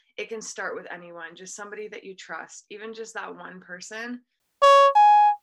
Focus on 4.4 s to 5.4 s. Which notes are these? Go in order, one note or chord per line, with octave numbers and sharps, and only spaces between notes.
C#5
G#5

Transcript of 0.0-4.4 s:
it can start with anyone, just somebody that you trust, even just that one person.